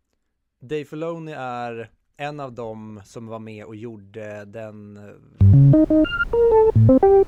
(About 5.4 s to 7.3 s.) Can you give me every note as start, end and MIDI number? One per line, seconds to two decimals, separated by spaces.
5.41 5.53 43
5.54 5.72 49
5.73 5.84 63
5.90 6.04 63
6.04 6.23 89
6.33 6.51 70
6.52 6.70 69
6.76 6.88 45
6.89 6.97 60
7.03 7.22 67